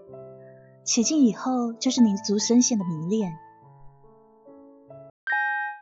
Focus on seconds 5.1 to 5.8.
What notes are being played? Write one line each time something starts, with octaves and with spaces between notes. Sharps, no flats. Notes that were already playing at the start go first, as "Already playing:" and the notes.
G#5 G6 A#6